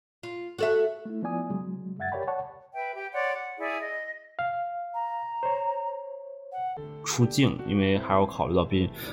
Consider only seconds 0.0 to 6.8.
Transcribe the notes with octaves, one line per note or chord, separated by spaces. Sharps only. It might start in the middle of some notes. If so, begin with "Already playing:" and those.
F4
F#4 A4 E5
A3 E4
F3 B3 E4 D5 G#5 D#6
C#3 F#3 G#3
F#2 E5 F#5 G#6 A6
G4 A#4 C#5 D5 G5 B5
C#5 D5 F#5 A5 C#6
B4 E5 G5
G4 G5
C#5 D5 F#5 C6
F#5
E4 G#4 D5 E5
D#5
F5
A#5
C5 C#5
F#5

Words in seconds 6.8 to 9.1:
出境，因为还要考虑到比